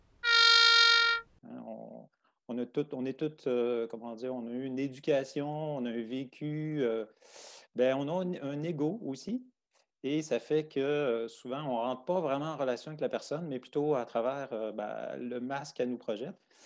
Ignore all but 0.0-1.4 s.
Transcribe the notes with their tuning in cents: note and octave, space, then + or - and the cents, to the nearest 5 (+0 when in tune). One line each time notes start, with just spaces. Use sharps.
A#4 -10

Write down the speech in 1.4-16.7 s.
Hein. On, on, on est tous, comment dire, on a eu une éducation, on a un vécu, ben, on a un, ego aussi. Et ça fait que euh, souvent, on ne rentre pas vraiment en relation avec la personne, mais plutôt à travers euh, ben, le masque qu'elle nous projette.